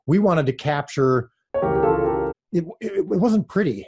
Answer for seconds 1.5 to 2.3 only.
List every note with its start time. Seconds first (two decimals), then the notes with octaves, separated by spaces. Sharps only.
1.54 C#5
1.62 C#2 C#3 E3 G4 A#4
1.75 G4
1.83 F4 A4
2.04 G4 A#4